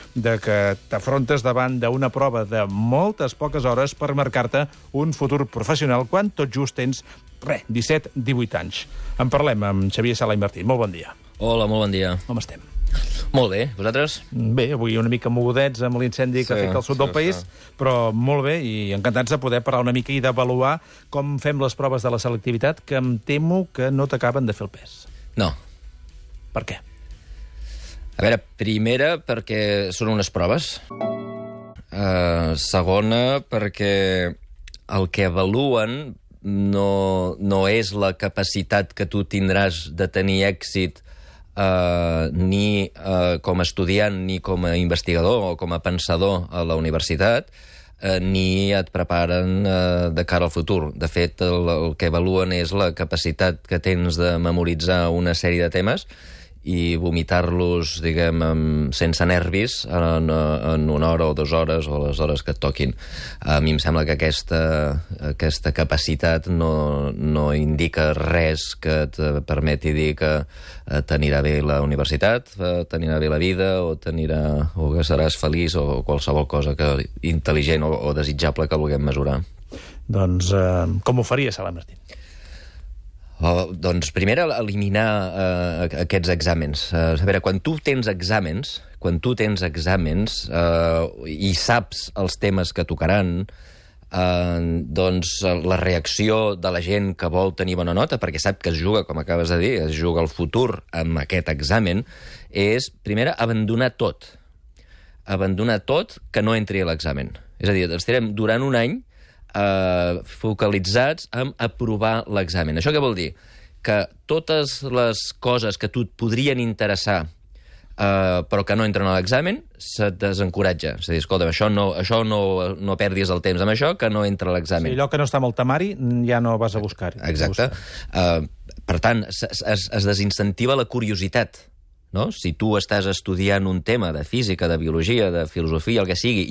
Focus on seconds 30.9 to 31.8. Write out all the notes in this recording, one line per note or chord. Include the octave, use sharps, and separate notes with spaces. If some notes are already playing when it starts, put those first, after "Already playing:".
Already playing: A#2 G3 C#6
A#2 G3 E5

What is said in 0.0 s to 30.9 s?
de que t'afrontes davant d'una prova de moltes poques hores per marcar-te un futur professional quan tot just tens, res, 17-18 anys. En parlem amb Xavier Sala i Martí. Molt bon dia. Hola, molt bon dia. Com estem? Molt bé, vosaltres? Bé, avui una mica mogudets amb l'incendi que Sí, afecta el sud sí, del país, sí. però molt bé i encantats de poder parlar una mica i d'avaluar com fem les proves de la selectivitat, que em temo que no t'acaben de fer el pes. No. Per què? A veure, primera, perquè són unes proves.